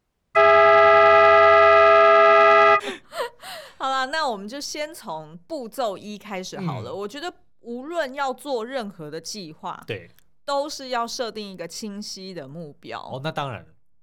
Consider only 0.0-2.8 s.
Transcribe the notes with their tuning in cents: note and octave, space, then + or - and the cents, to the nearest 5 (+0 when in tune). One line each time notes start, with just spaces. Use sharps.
G#4 -20 E5 +0 G#5 +0